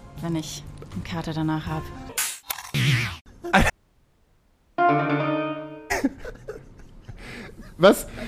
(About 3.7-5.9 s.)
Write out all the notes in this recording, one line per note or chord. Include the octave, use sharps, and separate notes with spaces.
F4
D3
D#3
D3
D#4